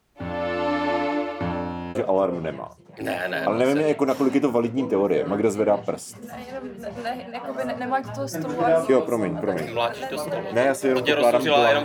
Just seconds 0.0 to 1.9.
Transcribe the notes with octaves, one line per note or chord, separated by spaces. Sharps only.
F2 D4 F4 A4
F2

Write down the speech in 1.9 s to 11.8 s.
že alarm nemá. Ne, ne. Ale nevím, jako nakolik je to validní teorie. Magda zvedá prst. Ne, ne, ne, toho stolu ani Jo, promiň, promiň. Mláčíš do stolu. Ne, já si jenom to plán. jenom